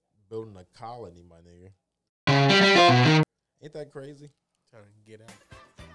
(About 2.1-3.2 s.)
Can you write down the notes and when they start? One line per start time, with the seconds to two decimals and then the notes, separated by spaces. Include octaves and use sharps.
2.28 C#3
2.49 G3
2.61 G3
2.76 F4 C5
2.89 B2
3.05 D#3